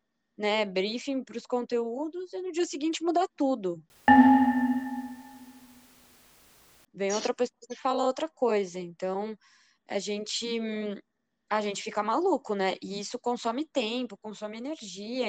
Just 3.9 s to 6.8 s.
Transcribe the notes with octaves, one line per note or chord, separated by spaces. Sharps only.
B3 C4